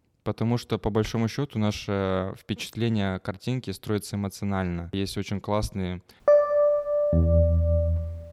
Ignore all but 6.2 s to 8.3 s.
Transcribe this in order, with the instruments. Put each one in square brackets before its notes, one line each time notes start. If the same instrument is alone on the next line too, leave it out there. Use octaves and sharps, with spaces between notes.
[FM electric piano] D5
[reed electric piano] E2